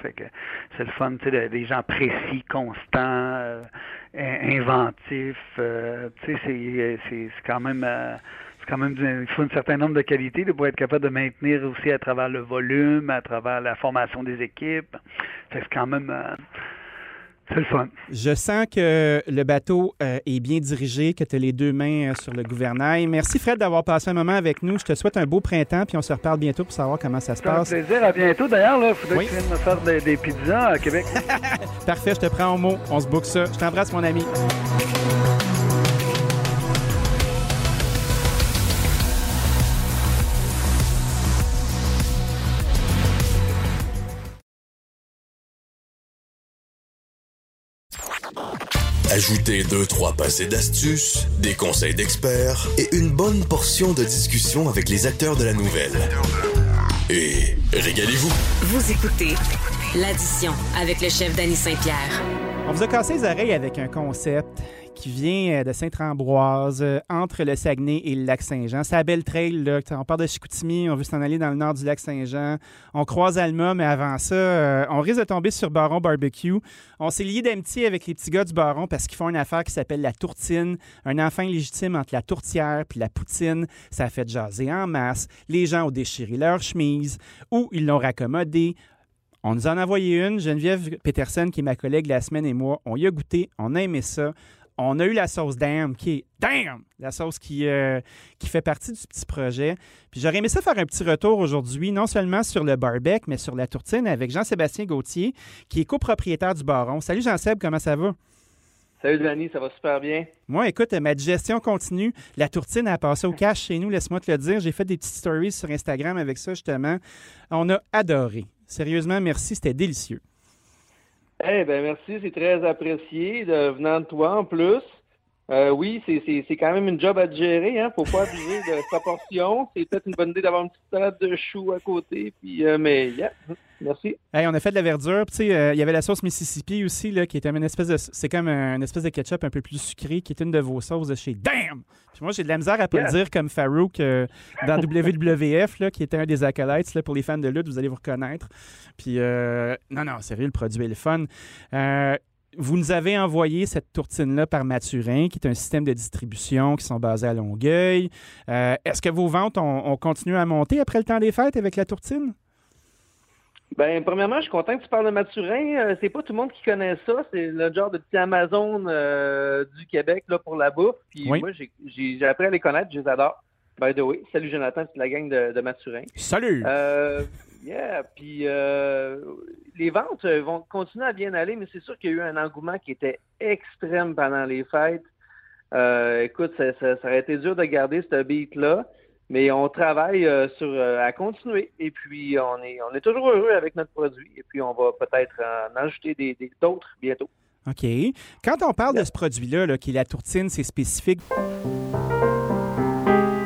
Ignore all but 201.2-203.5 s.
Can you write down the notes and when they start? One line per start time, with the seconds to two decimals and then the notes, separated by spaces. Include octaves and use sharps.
201.31 C5
201.37 G3 D5
201.64 C3
201.94 C2
202.10 A#4
202.22 A#3 C5
202.50 G3
202.77 C3
203.07 G#3 G4